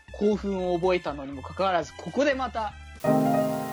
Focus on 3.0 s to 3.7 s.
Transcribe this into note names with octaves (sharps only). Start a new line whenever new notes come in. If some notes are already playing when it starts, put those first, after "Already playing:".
C3 D#3 A3 C4 D#5
F5
D#5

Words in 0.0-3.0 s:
興奮を覚えたのにもかかわらず、ここでまた、